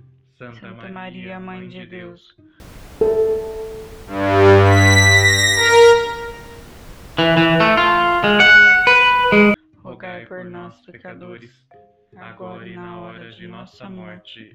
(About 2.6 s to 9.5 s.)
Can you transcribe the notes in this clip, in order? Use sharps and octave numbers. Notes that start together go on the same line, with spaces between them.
A4
G2
B6
A#6
A#4
E3
E3
A3
F4
G#3
F#5
B4
G#3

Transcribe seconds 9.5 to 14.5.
rogai por nós, pecadores, agora e na hora de nossa morte.